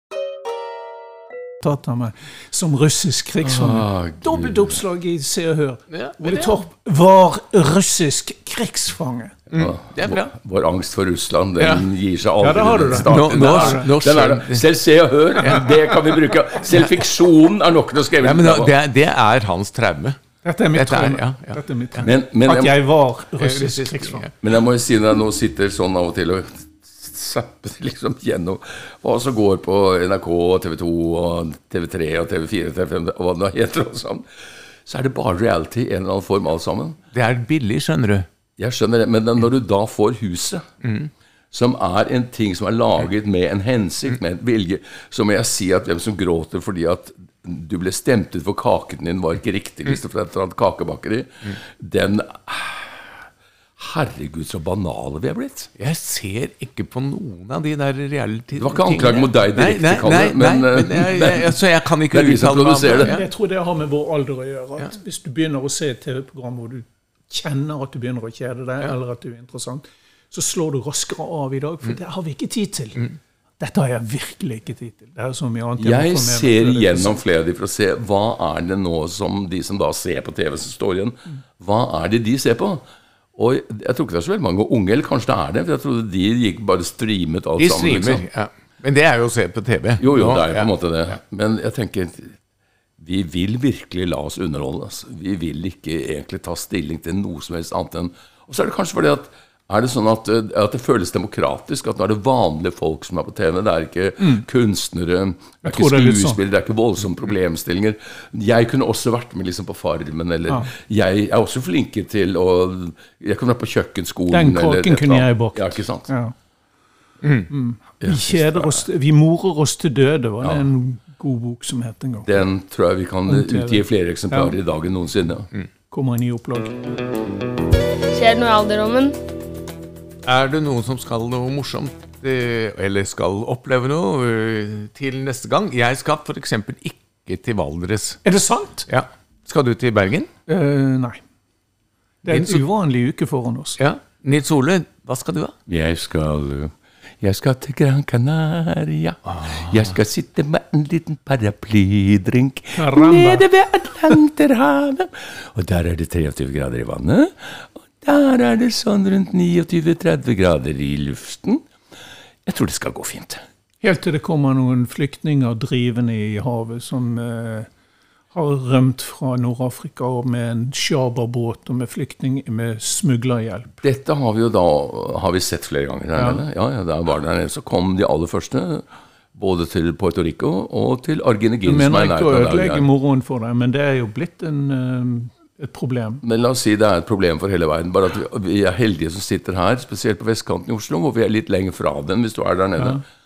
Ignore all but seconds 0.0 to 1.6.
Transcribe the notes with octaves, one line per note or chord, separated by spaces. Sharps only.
G4 C#5 D#5 E6
A#4 D5 E5 G5
B4 F5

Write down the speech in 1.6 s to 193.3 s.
tatt av meg, som russisk krigsfange. Ah, Dobbelt oppslag i Se og Hør. Ja, Ole Torp var russisk krigsfange. Ja, det er bra. Vår, vår angst for Russland, den gir seg aldri. Ja, det har du det. Nå- nå- Den er- nå er det. Selv Se og Hør, det kan vi bruke. Selv fiksjonen er nok til å skrive Ja, men da, det, er- det er hans traume. Dette er mitt traume. ja, ja. Dette er mitt traume. Men, men, At jeg, var russisk krigsfange. men jeg må jo si når jeg nå sitter sånn av og til og zapper liksom gjennom hva som går på NRK, og TV 2 og TV3 og TV4 og TV5 og hva det nå heter, og sånn, så er det bare reality i en eller annen form, alt sammen. Det er billig, skjønner du. Jeg skjønner det, men når du da får huset, som er en ting som er laget med en hensikt, med en vilje, så må jeg si at hvem som gråter fordi at du ble stemt ut for kaken din var ikke riktig, liksom, fra et eller annet kakebakeri, den Herregud, så banale vi er blitt. Jeg ser ikke på noen av de der reality Det var ikke anklage mot deg direkte, nei, Kalle, nei, nei, men, men, eh, jeg, jeg, Så jeg kan ikke uttale meg om det. Jeg tror det har med vår alder å gjøre. at Hvis du begynner å se et TV-program hvor du kjenner at du begynner å kjede deg, eller at du er interessant, så slår du raskere av i dag, Mm. for det har vi ikke tid til. Dette har jeg virkelig ikke tid til. Det er så mye annet Jeg, Jeg ser er gjennom flere av de for å se hva er det nå som de som da ser på TV som står igjen, hva er det de ser på? Og jeg tror ikke det er så veldig mange unge, eller kanskje det er det, for jeg trodde de gikk bare streamet alt De sammen. streamer, Liksom. ja. Men det er jo å se på TV. Jo, jo, Nå, det er jo på en ja. måte det. Men jeg tenker vi vil virkelig la oss underholde. Altså. Vi vil ikke egentlig ta stilling til noe som helst annet enn Og så er det kanskje fordi at er det sånn at, eh, at det føles demokratisk? At nå er det vanlige folk som er på TV? Det er ikke kunstnere, det er ikke sånn. skuespillere, det er ikke voldsomme problemstillinger. Jeg kunne også vært med liksom på Farmen, eller Jeg er også flinke til å Jeg kunne vært på kjøkkenskolen. Den eller kunne jeg bakt. Ja, ikke sant? Ja. Mm. Vi kjeder oss Vi morer oss til døde, var det en god bok som het en gang. Den tror jeg vi kan utgi flere eksemplarer Ja. i dag enn noensinne. Kommer en ny opplag. Skjer det noe i alderdommen? Er det noen som skal noe morsomt, eh, eller skal oppleve noe, eh, til neste gang? Jeg skal f.eks. ikke til Valdres. Er det sant? Ja. Skal du til Bergen? Uh, nei. Det er en uvanlig uke foran oss. Ja. Nils Ole, hva skal du ha? Jeg skal Jeg skal til Gran Canaria. Jeg skal sitte med en liten paraplydrink Caramba. nede ved Atlanterhavet. Og der er det 23 grader i vannet. Og der er det sånn rundt 29-30 grader i luften. Jeg tror det skal gå fint. Helt til det kommer noen flyktninger drivende i havet som eh, har rømt fra Nord-Afrika med en sjaberbåt og med flyktning med smuglerhjelp. Dette har vi jo da har vi sett flere ganger der Ja. nede. Ja, ja, der var det der nede. Så kom de aller første, både til Puerto Rico og til Du Argentin. som mener er ikke å ødelegge moroen for deg, men det er jo blitt en, eh, et problem. Men la oss si det er et problem for hele verden. Bare at vi, er heldige som sitter her, spesielt på vestkanten i Oslo, hvor vi er litt lenger fra den hvis du er der nede.